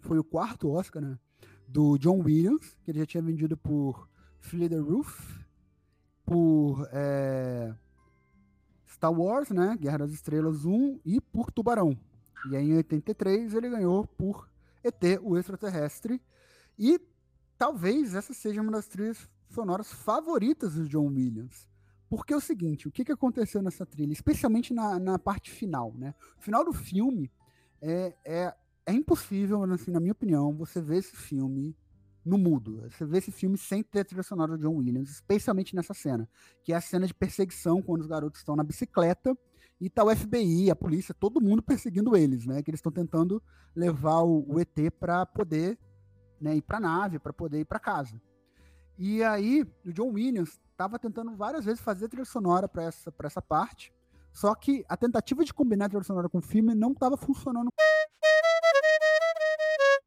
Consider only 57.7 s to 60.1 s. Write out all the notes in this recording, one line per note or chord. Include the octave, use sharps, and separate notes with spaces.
D#5
D#5
E5
E5
C#5
D#5
D#5
E5
E5
D#5
D#5
C#5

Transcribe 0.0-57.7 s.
Foi o quarto Oscar, né? Do John Williams, que ele já tinha vendido por Flee the Roof, por é, Star Wars, né, Guerra das Estrelas 1 e por Tubarão. E aí em 83 ele ganhou por ET, o extraterrestre. E talvez essa seja uma das trilhas sonoras favoritas do John Williams. Porque é o seguinte, o que, que aconteceu nessa trilha, especialmente na, na parte final, né? O final do filme é, é é impossível, assim, na minha opinião, você ver esse filme no mudo. Você vê esse filme sem ter trilha sonora de John Williams, especialmente nessa cena, que é a cena de perseguição quando os garotos estão na bicicleta e tá o FBI, a polícia, todo mundo perseguindo eles, né? Que eles estão tentando levar o, o ET para poder né, ir para nave, para poder ir para casa. E aí, o John Williams estava tentando várias vezes fazer trilha sonora para essa, essa parte, só que a tentativa de combinar a trilha sonora com o filme não estava funcionando